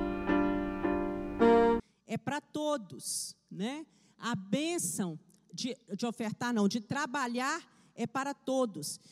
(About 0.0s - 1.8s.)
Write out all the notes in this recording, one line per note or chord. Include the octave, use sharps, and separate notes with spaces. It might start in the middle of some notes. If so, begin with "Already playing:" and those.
Already playing: G3 D4 F4
G3 D4 F4
G3 D4 F4
G3 A#3 D4 F4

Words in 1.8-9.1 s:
é para todos, né? A bênção de, de ofertar, não, de trabalhar é para todos.